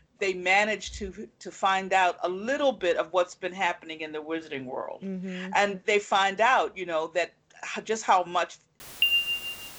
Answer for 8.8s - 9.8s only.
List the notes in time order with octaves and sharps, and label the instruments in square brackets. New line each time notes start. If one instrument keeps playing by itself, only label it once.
[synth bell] F7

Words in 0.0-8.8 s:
they manage to to find out a little bit of what's been happening in the wizarding world Mhm. and they find out, you know, that just how much